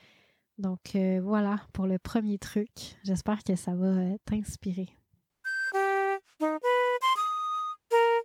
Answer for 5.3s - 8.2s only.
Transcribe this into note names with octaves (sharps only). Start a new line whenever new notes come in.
G6
G4
D#4
B4
C6
D#6
A#4